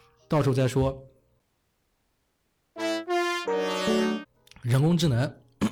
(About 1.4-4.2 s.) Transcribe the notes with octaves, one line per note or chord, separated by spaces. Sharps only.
A2 E4
F4
F#3 D4 D#4 A#4
A3 F#4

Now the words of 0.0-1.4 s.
到处在说